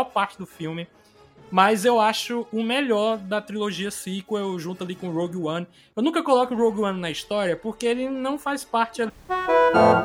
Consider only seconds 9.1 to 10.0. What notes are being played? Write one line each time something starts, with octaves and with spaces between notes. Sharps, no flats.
F#4
E4 B4
F2 A2 F3 A3 B3 F6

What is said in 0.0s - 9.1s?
parte do filme. Mas eu acho o melhor da trilogia sequel, junto ali com Rogue One. Eu nunca coloco Rogue One na história, porque ele não faz parte ali.